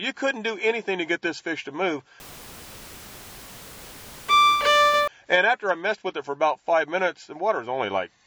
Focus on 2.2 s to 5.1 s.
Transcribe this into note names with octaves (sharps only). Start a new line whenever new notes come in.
D6
D5